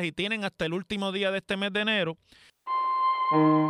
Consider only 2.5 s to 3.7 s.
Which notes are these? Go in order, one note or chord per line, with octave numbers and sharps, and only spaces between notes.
C6
D#3